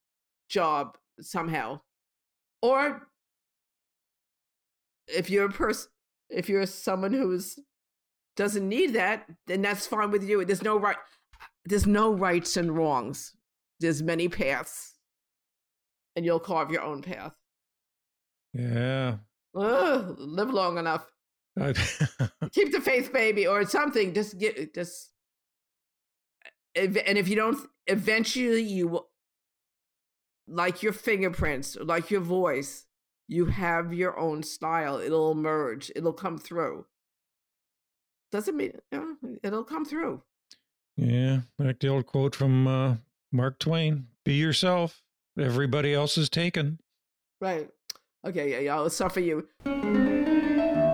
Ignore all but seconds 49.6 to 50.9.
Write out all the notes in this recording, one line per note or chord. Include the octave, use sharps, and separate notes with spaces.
C#4
G#3
C4
D4
D#4
D4
E5
D#2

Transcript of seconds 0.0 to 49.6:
job somehow, or if you're a person, if you're someone who's doesn't need that, then that's fine with you. There's no right there's no rights and wrongs. There's many paths. And you'll carve your own path. Yeah. Ugh, live long enough. Keep the faith, baby, or something. Just get just and if you don't eventually you will like your fingerprints, like your voice, you have your own style. It'll emerge. It'll come through. Doesn't mean you know, it'll come through. Yeah. Like the old quote from uh, Mark Twain be yourself. Everybody else is taken. Right. Okay. Yeah. yeah I'll suffer you.